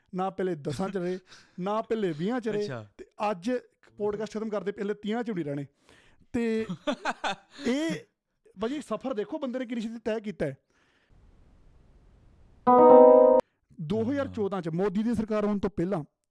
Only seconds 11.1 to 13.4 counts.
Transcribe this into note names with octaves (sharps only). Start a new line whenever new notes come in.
B3
D#4
C4